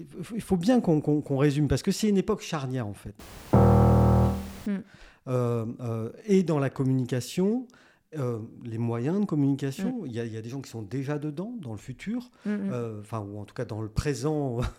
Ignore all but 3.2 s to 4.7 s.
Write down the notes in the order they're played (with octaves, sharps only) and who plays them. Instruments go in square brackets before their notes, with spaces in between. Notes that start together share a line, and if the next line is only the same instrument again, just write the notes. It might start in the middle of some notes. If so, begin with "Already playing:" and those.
[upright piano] D#1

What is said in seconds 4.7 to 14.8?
Mm. Euh, euh, et dans la communication, euh, les moyens de Mm. communication, il y, a- il y a des gens qui sont déjà dedans, dans le futur, Mm, mm. euh, enfin, ou en tout cas dans le présent,